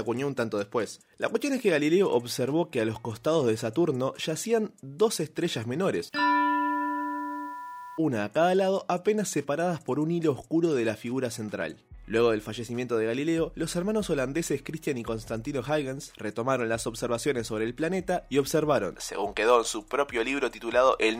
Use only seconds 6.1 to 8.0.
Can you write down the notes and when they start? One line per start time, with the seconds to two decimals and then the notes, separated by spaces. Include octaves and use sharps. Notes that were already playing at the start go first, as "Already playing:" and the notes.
6.14 D4 B5 F6 A6